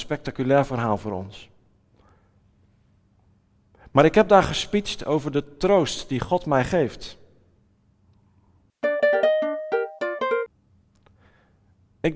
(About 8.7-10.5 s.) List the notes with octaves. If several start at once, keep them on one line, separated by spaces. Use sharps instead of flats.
D4 D5
D5
G4 A#4
D#5
D4
G4 A#4
F4 D5
C5
A#4